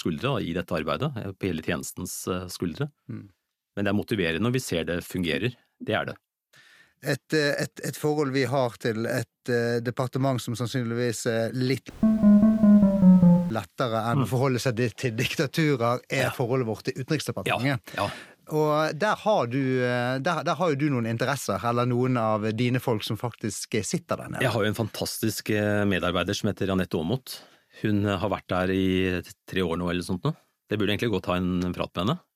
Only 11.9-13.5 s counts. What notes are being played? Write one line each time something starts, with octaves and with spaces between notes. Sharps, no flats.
A3
G#3
A3
G#3
G3
F#3
F3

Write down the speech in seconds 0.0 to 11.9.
skuldre da, i dette arbeidet, på hele tjenestens skuldre. Mm. Men det er motiverende når vi ser det fungerer. Det er det et, eh, et, et, forhold vi har til et uh, departement som sannsynligvis er litt